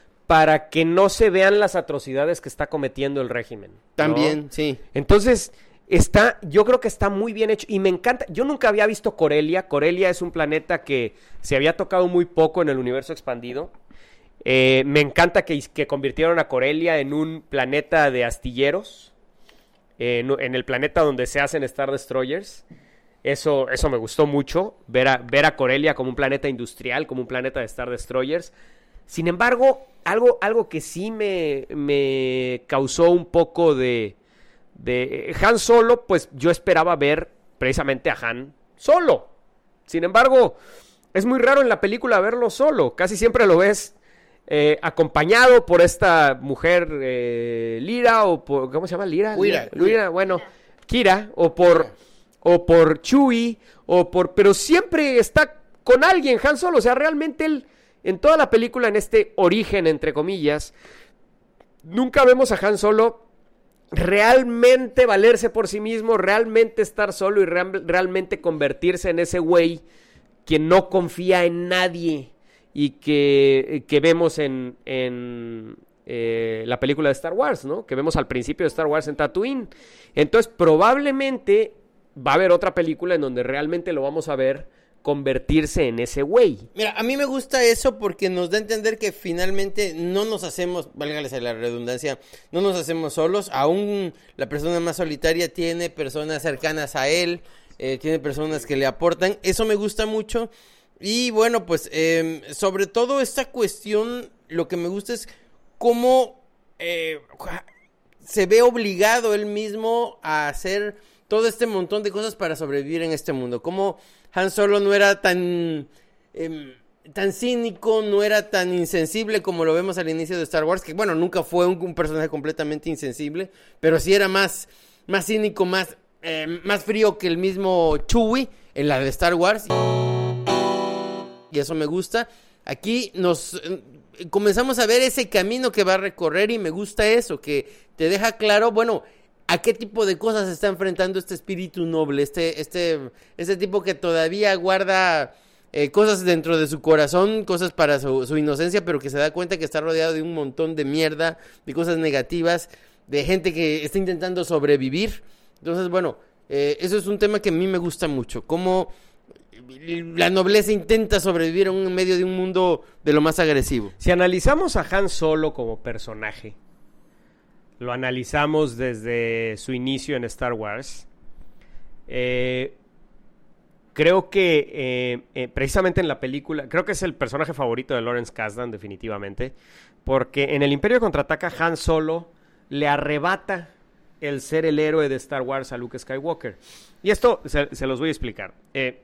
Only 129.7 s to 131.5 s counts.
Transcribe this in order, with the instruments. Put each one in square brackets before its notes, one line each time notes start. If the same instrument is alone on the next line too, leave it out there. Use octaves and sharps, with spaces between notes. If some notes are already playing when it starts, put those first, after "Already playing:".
Already playing: [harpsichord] B2 F#3 A3 C#4
E3 G3 B3 F#4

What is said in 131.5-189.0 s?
y eso me gusta. Aquí nos eh, comenzamos a ver ese camino que va a recorrer y me gusta eso, que te deja claro, bueno, a qué tipo de cosas se está enfrentando este espíritu noble, este, este, este tipo que todavía guarda eh, cosas dentro de su corazón, cosas para su, inocencia, pero que se da cuenta que está rodeado de un montón de mierda, de cosas negativas, de gente que está intentando sobrevivir. Entonces, bueno, eh, eso es un tema que a mí me gusta mucho, cómo la nobleza intenta sobrevivir en medio de un mundo de lo más agresivo. Si analizamos a Han Solo como personaje, lo analizamos desde su inicio en Star Wars, eh, creo que eh, eh, precisamente en la película, creo que es el personaje favorito de Lawrence Kasdan definitivamente, porque en el Imperio Contraataca Han Solo le arrebata el ser el héroe de Star Wars a Luke Skywalker. Y esto se, los voy a explicar.